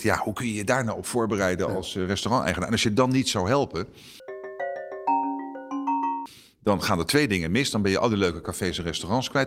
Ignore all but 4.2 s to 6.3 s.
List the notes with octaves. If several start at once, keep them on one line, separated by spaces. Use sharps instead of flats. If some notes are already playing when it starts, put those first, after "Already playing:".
Already playing: C5
G4 D#5
G4 D#5
C5 C#5 F5
C5 D#5
G4 D#5
C#4 G5 A#5
C#4
F4
C5
C#4 G#5 C6
C#4 A#5 C#6
F4 A#5 C#6